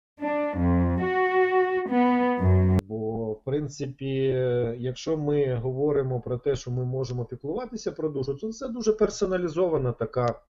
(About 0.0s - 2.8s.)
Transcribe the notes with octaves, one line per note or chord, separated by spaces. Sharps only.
D4
F2
F#4
B3
F#2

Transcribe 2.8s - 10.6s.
Бо, в принципі, якщо ми говоримо про те, що ми можемо піклуватися про душу, то це дуже персоналізована така